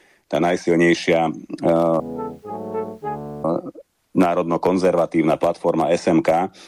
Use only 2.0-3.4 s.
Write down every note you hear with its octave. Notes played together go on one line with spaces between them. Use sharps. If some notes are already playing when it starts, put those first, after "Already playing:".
Already playing: E2 C#3 G#3 B3
A4
G#2 F#3 A3 G#4
A4
D2 D3 A3 G#4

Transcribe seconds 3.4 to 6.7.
národno-konzervatívna platforma SMK,